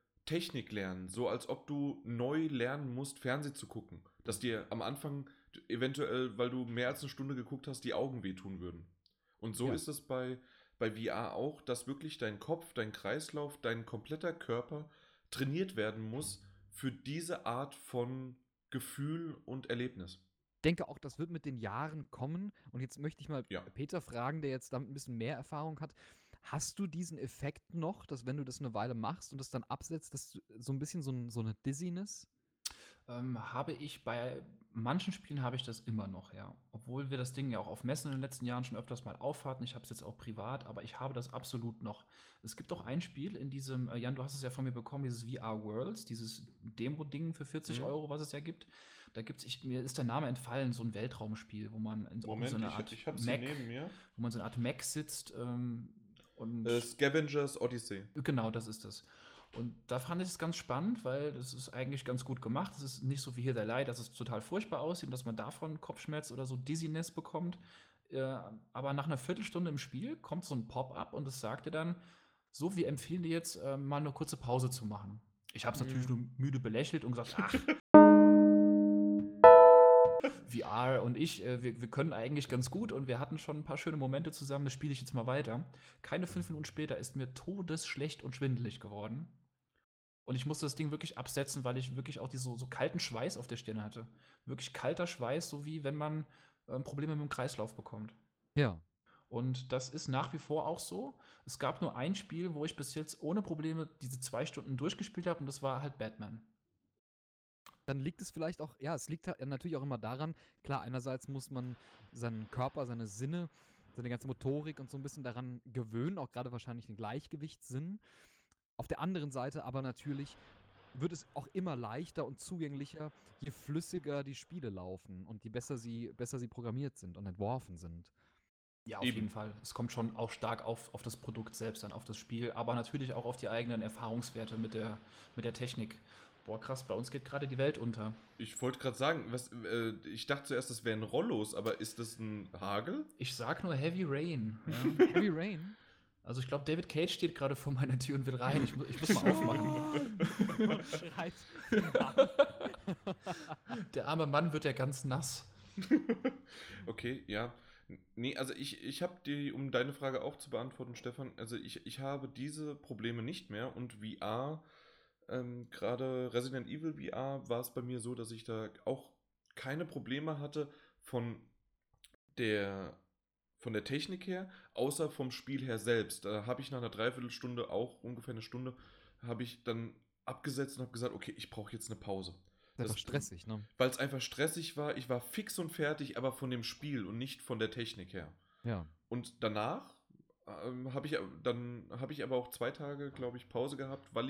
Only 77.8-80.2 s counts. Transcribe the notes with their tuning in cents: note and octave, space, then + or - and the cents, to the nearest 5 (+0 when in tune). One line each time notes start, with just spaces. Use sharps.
G#3 +0 D#4 -35
B4 +0 E5 +0 A5 +0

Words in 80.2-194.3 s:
VR und ich, äh, wir, wir können eigentlich ganz gut und wir hatten schon ein paar schöne Momente zusammen, das spiele ich jetzt mal weiter. Keine fünf Minuten später ist mir todesschlecht und schwindelig geworden. Und ich musste das Ding wirklich absetzen, weil ich wirklich auch diesen so, so kalten Schweiß auf der Stirn hatte. Wirklich kalter Schweiß, so wie wenn man ähm, Probleme mit dem Kreislauf bekommt. Ja. Und das ist nach wie vor auch so. Es gab nur ein Spiel, wo ich bis jetzt ohne Probleme diese zwei Stunden durchgespielt habe und das war halt Batman. Dann liegt es vielleicht auch, ja, es liegt halt natürlich auch immer daran, klar, einerseits muss man seinen Körper, seine Sinne, seine ganze Motorik und so ein bisschen daran gewöhnen, auch gerade wahrscheinlich den Gleichgewichtssinn. Auf der anderen Seite aber natürlich wird es auch immer leichter und zugänglicher, je flüssiger die Spiele laufen und je besser sie, besser sie programmiert sind und entworfen sind. Ja, auf Eben. jeden Fall. Es kommt schon auch stark auf, auf das Produkt selbst an, auf das Spiel, aber natürlich auch auf die eigenen Erfahrungswerte mit der, mit der Technik. Boah, krass, bei uns geht gerade die Welt unter. Ich wollte gerade sagen, was, äh, ich dachte zuerst, das wären Rollos, aber ist das ein Hagel? Ich sag nur Heavy Rain. Ja. Heavy Rain. Also ich glaube, David Cage steht gerade vor meiner Tür und will rein. Ich, mu- ich muss mal aufmachen. Schreit. Der arme Mann wird ja ganz nass. Okay, ja. Nee, also ich, ich habe die, um deine Frage auch zu beantworten, Stefan, also ich, ich habe diese Probleme nicht mehr und VR, ähm, gerade Resident Evil VR, war es bei mir so, dass ich da auch keine Probleme hatte von der, von der Technik her, außer vom Spiel her selbst. Da habe ich nach einer Dreiviertelstunde, auch ungefähr eine Stunde, habe ich dann abgesetzt und habe gesagt, okay, ich brauche jetzt eine Pause. Das ist stressig, ne? Weil es einfach stressig war. Ich war fix und fertig, aber von dem Spiel und nicht von der Technik her. Ja. Und danach ähm, habe ich, dann habe ich aber auch zwei Tage, glaube ich, Pause gehabt, weil